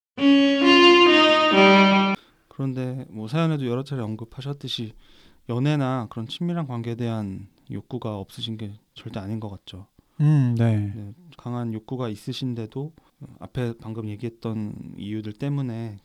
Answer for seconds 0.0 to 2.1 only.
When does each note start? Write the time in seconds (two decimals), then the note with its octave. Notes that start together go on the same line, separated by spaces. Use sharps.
0.19 C#4
0.65 F4
1.09 D#4
1.54 G3